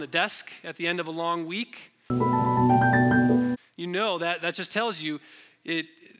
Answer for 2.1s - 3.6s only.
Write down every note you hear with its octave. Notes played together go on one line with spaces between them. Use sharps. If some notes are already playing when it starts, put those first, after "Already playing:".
Already playing: B2 B3 E6
B3 B5
A5
B2
B5
B2 A5
G5
B2
G6
B2 A6
B2 G6
B3